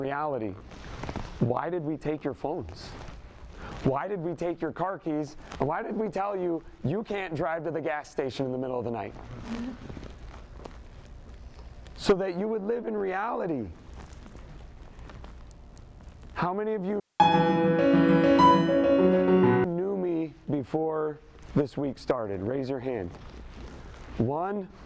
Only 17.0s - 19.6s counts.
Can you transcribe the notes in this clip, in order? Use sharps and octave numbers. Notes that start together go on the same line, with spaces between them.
E3 G#5
E3
E3
E3
C#4
E3
E3
C#4
E3 B5
E3
C#4
C#4
F#3
C#4
F#3
B2